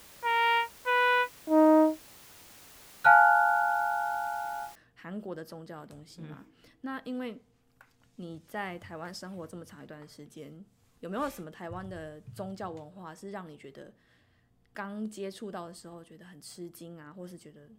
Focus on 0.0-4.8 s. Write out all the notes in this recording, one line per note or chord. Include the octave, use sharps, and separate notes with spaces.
A#4
B4
D#4
F5 G#5 A5 F6 F#6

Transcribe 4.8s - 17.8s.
韩国的宗教的东西嘛？那因为你在台湾生活这么长一段时间，有没有什么台湾的宗教文化是让你觉得刚接触到的时候觉得很吃惊啊，或是觉得